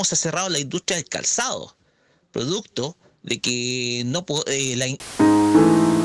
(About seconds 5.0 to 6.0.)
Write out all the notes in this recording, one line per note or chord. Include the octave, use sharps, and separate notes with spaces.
G#2 D#4
E3 A3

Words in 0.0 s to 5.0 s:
se ha cerrado la industria del calzado, producto de que no eh,